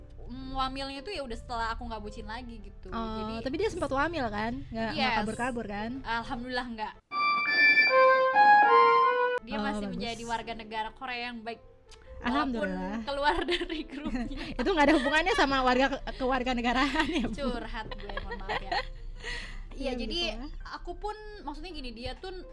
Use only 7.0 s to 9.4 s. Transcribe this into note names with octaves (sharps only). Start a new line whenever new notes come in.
D6
A6 D7
C5
G#5
A#4 C6
B4